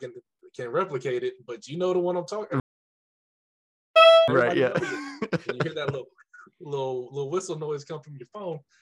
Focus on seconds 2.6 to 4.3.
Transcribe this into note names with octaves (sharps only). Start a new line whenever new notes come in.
E5